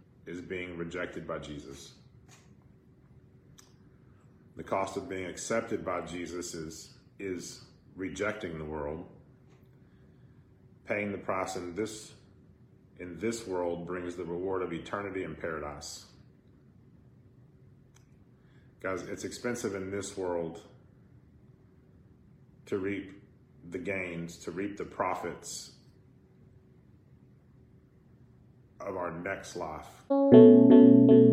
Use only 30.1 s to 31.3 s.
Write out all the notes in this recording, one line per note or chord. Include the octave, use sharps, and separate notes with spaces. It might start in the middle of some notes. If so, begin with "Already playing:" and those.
Already playing: C#4
B2 A3
B2 A3
B2 A3